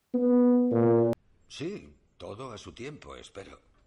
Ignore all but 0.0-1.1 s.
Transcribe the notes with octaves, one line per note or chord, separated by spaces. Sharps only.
B3
A#2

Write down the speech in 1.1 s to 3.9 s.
Sí, todo a su tiempo, espero.